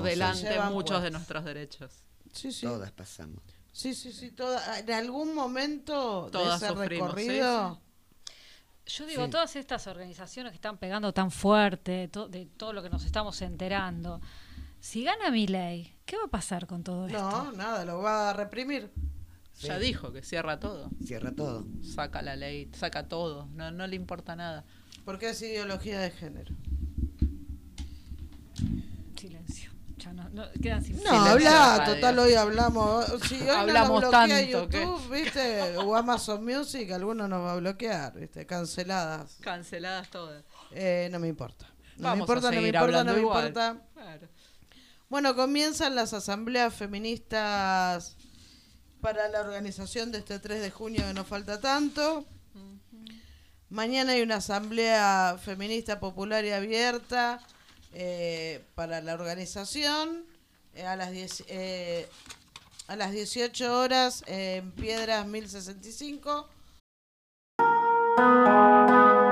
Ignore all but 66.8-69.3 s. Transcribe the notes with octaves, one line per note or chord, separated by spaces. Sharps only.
A#4
B3
G#3
B3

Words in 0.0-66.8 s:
delante muchos de nuestros derechos. Sí, sí. Todas pasamos. Sí, sí, sí, toda, en algún momento Todas de ese sufrimos, sí, recorrido, Yo digo, Sí. todas estas organizaciones que están pegando tan fuerte, to- de todo lo que nos estamos enterando, Si gana mi ley, ¿qué va a pasar con todo esto? No, nada, lo va a reprimir. Ya dijo que cierra todo. Cierra todo. Saca la ley, saca todo. No, no le importa nada. Porque es ideología de género. Silencio. Ya no, no- quedan sin No, habla, total, hoy hablamos. Si hoy Hablamos nos bloquea tanto que- YouTube, ¿viste? O Amazon Music, alguno nos va a bloquear, ¿viste? Canceladas. Canceladas todas. Eh, no me importa. No me a importa, no me importa, no me igual. importa. Claro. Bueno, comienzan las asambleas feministas para la organización de este 3 de junio que no falta tanto. Mañana hay una asamblea feminista popular y abierta eh, para la organización eh, a, las 10, eh, a las 18 horas en Piedras 1065,